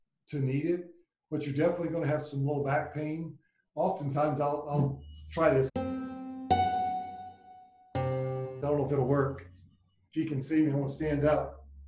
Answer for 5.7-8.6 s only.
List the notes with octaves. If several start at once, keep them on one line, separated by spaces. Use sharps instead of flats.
C4
F#5
C3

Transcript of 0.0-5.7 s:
to need it, but you're definitely going to have some low back pain. Oftentimes, I'll, I'll try this.